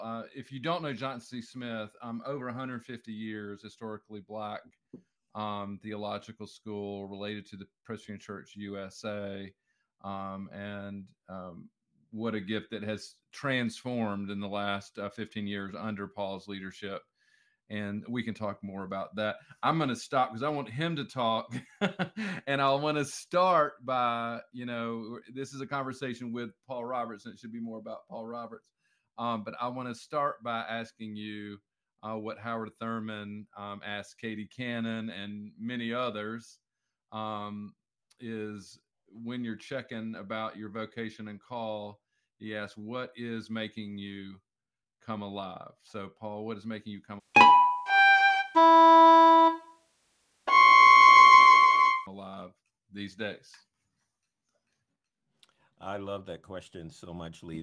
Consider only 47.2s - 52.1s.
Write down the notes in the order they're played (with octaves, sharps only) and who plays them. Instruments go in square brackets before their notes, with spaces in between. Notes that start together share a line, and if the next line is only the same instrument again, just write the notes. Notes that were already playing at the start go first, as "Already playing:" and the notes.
[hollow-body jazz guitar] G#5 B5
[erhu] G5
[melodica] E4
[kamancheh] C6 C#6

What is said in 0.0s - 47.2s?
Uh, if you don't know John C. Smith, um, over 150 years historically black um, theological school related to the Presbyterian Church USA, um, and um, what a gift that has transformed in the last uh, 15 years under Paul's leadership and we can talk more about that. I'm going to stop because I want him to talk, and I want to start by you know this is a conversation with Paul Roberts, and it should be more about Paul Roberts. Um, but I want to start by asking you uh, what Howard Thurman um, asked Katie Cannon and many others um, is when you're checking about your vocation and call. He asked, "What is making you?" Come alive. So, Paul, what is making you come